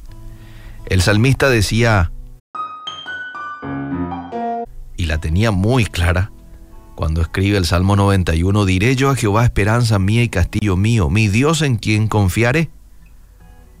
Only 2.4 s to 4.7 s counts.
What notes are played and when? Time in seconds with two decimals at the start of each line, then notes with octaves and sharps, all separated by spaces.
2.55 D#6
2.87 G7
3.06 F#6
3.35 D6
3.62 C#2
3.91 F2
4.11 G5
4.32 A#3